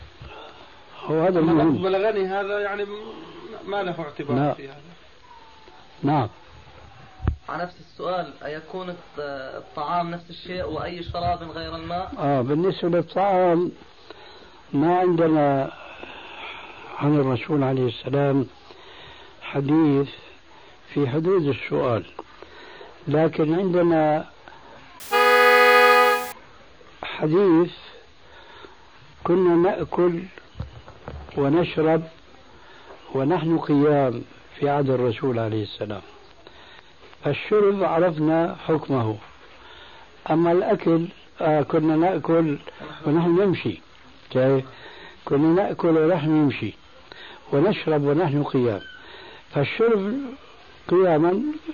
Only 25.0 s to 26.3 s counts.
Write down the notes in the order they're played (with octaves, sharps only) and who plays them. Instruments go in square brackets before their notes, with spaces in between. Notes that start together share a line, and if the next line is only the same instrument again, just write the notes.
[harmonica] B3 G#4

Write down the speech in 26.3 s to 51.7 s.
حديث كنا نأكل ونشرب ونحن قيام في عهد الرسول عليه السلام. الشرب عرفنا حكمه. أما الأكل آه كنا نأكل ونحن نمشي؟ كنا نأكل ونحن نمشي. ونشرب ونحن قيام. فالشرب قياما